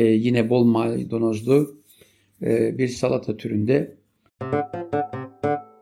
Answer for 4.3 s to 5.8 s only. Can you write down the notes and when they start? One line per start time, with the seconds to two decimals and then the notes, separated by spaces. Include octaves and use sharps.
4.41 C3
4.53 D3
4.73 F3
4.93 D3
5.13 C3
5.43 D3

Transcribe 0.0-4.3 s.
yine bol maydanozlu e, bir salata türünde